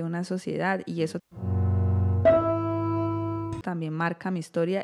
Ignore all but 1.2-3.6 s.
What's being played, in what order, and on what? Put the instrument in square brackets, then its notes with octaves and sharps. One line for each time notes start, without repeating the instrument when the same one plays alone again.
[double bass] F#2 A#2
[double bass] G#1 E4 [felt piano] E5